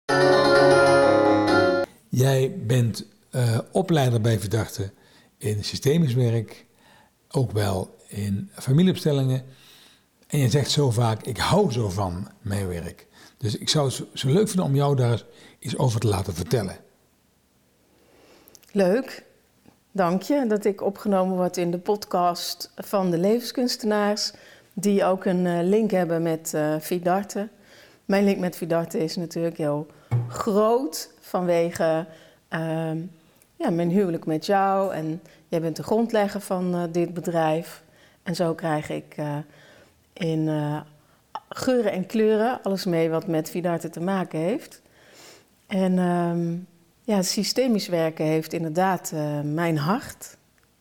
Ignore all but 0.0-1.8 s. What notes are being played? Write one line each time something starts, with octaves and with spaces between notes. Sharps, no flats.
C#3 F#4 A4
D4 F#4
G#3 D4
C#4 F4
C#3 D4 F#4
F4 G#4
C#3
F4 G#4
G#2
G#2
F#3 C#4 F4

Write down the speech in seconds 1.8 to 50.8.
jij bent uh, opleider bij Verdachte in systemisch werk, ook wel in familieopstellingen. En je zegt zo vaak, ik hou zo van mijn werk. Dus ik zou het zo leuk vinden om jou daar eens over te laten vertellen. Leuk, dank je dat ik opgenomen word in de podcast van de levenskunstenaars, die ook een eh, link hebben met uh, Vidarte. Mijn link met Vidarte is natuurlijk heel groot vanwege uh, ja, mijn huwelijk met jou en jij bent de grondlegger van uh, dit bedrijf. En zo krijg ik in geuren en kleuren alles mee wat met Vidarte te maken heeft. En ehm, ja, systemisch werken heeft inderdaad uh, mijn hart.